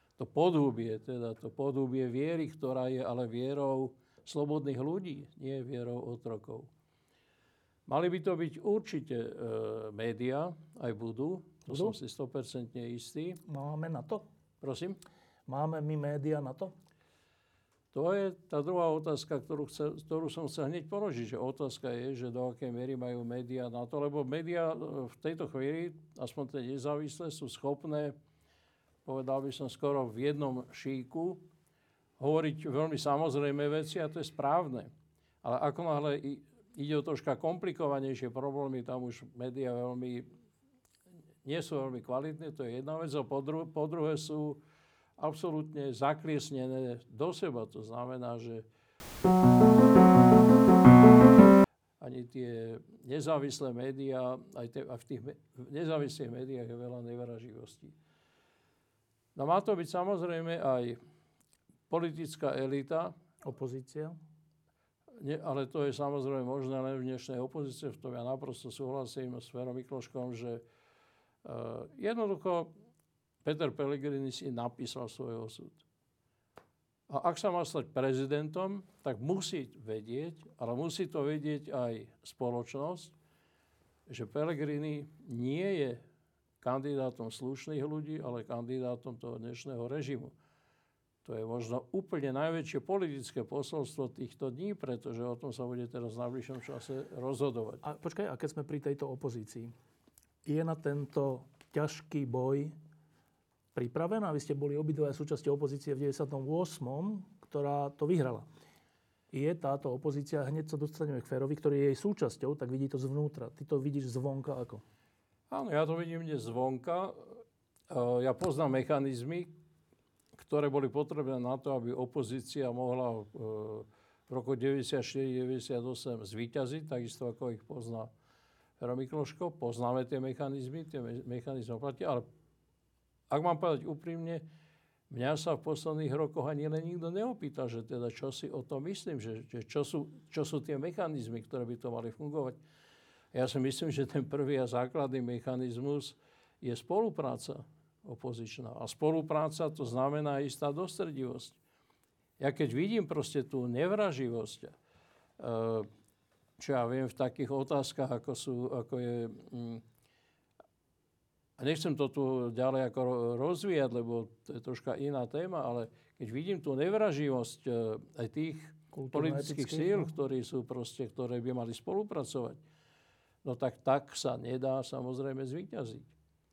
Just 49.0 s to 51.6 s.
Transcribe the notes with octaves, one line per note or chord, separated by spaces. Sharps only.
F#3
B2
A3
C4
F#3
B2
A3
C4
F#3
B2
A3
C4
G3